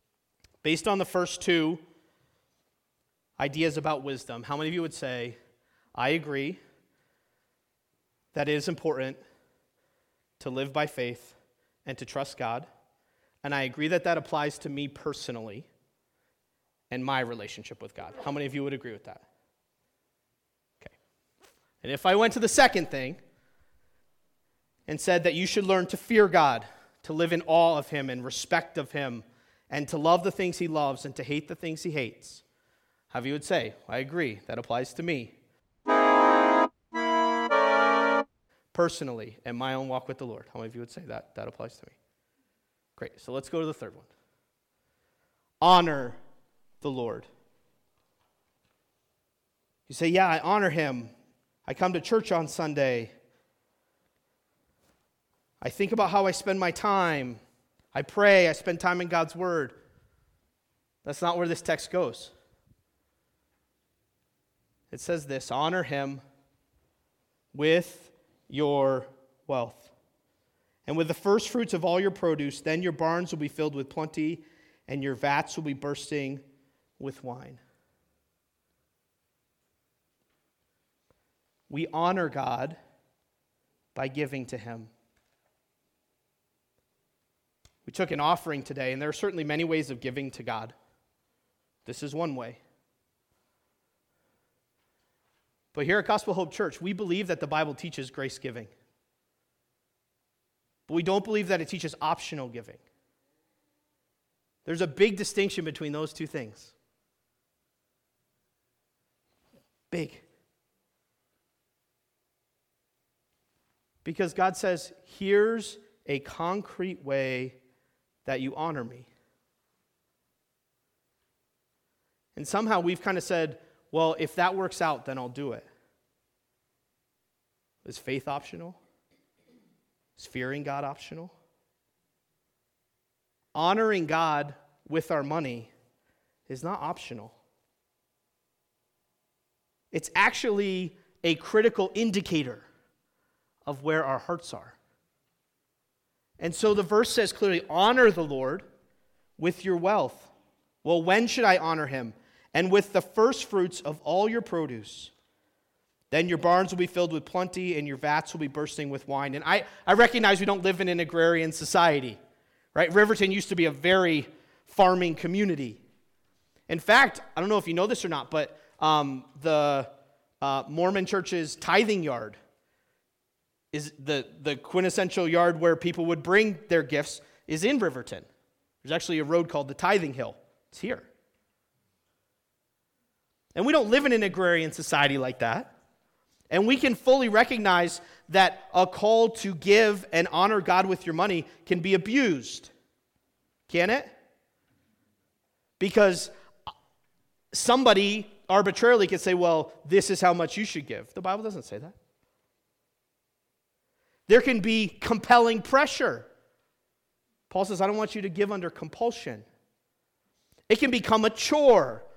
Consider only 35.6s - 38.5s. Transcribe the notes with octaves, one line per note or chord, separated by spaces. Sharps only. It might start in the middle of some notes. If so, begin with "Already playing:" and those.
A#3 C4 D#4 E4 G#4
A#3 E4 B5
A3 C#4 A#4 D5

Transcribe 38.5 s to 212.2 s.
personally and my own walk with the Lord? How many of you would say that? That applies to me. Great. So let's go to the third one honor the Lord. You say, Yeah, I honor him. I come to church on Sunday. I think about how I spend my time. I pray. I spend time in God's Word. That's not where this text goes. It says this honor him with your wealth. And with the first fruits of all your produce, then your barns will be filled with plenty, and your vats will be bursting with wine. We honor God by giving to Him. We took an offering today, and there are certainly many ways of giving to God. This is one way. But here at Gospel Hope Church, we believe that the Bible teaches grace giving. But we don't believe that it teaches optional giving. There's a big distinction between those two things. Big. Because God says, here's a concrete way that you honor me. And somehow we've kind of said, well, if that works out, then I'll do it. Is faith optional? Is fearing God optional? Honoring God with our money is not optional. It's actually a critical indicator of where our hearts are. And so the verse says clearly honor the Lord with your wealth. Well, when should I honor him? And with the first fruits of all your produce. Then your barns will be filled with plenty, and your vats will be bursting with wine. And I, I recognize we don't live in an agrarian society, right? Riverton used to be a very farming community. In fact, I don't know if you know this or not, but um, the uh, Mormon church's tithing yard is the, the quintessential yard where people would bring their gifts is in Riverton. There's actually a road called the Tithing Hill. It's here. And we don't live in an agrarian society like that. And we can fully recognize that a call to give and honor God with your money can be abused. Can it? Because somebody arbitrarily could say, well, this is how much you should give. The Bible doesn't say that. There can be compelling pressure. Paul says, I don't want you to give under compulsion. It can become a chore.